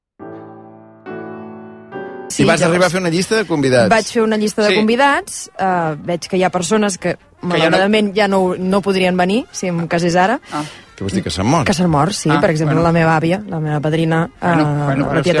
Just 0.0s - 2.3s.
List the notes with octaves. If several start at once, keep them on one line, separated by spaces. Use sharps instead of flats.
A2 E3 A3 D4 G4
A2 E3 A3 D4 F#4
C#3 F#3 B3 D4 G4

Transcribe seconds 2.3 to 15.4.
Sí, I vas llavors arribar a fer una llista de convidats. Vaig fer una llista de Sí. convidats, uh, veig que hi ha persones que, malauradament, ja no, no podrien venir, si em casés ara, Ah. Què vols dir, que s'han mort? que s'han mort, sí, Ah, per exemple, bueno. la meva àvia, la meva padrina, Bueno, eh, bueno, la tieta.